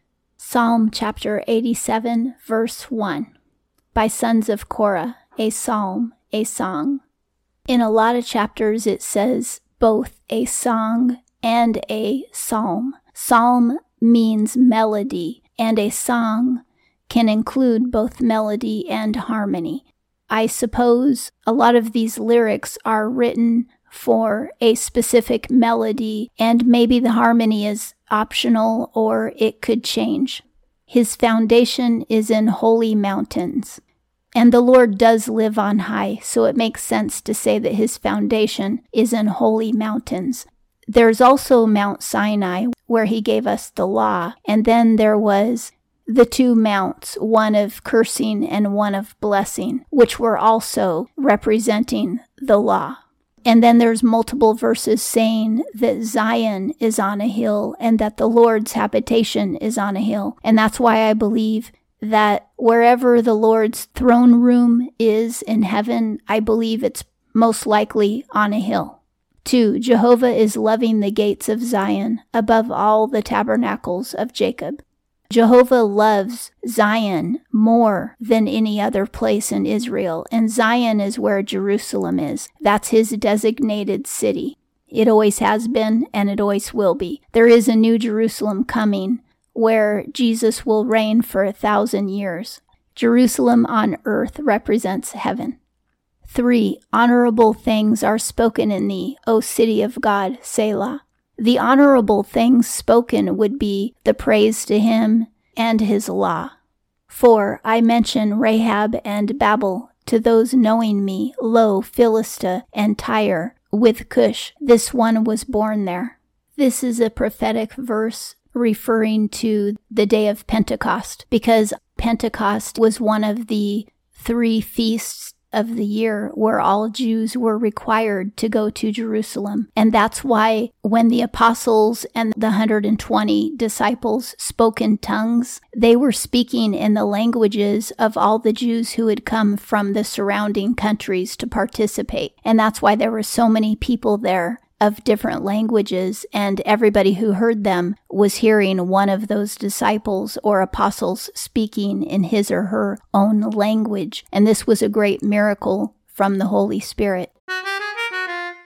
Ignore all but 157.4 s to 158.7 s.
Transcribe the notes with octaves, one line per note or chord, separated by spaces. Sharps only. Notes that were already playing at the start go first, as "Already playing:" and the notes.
F#4
G4
G#4
A#4
F#4
F4